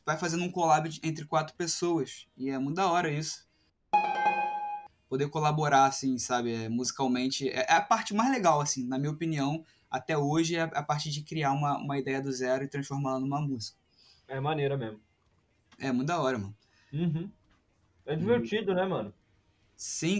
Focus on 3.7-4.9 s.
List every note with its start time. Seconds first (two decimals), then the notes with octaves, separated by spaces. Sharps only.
3.93 G#5
4.04 G5
4.15 C5
4.26 G#5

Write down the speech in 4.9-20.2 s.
Poder colaborar, assim, sabe, é, musicalmente. É, é a parte mais legal, assim, na minha opinião, até hoje, é a, parte de criar uma, uma ideia do zero e transformá-la numa música. É maneira mesmo. É muito da hora, mano. Uhum. É divertido, né, mano? Sim,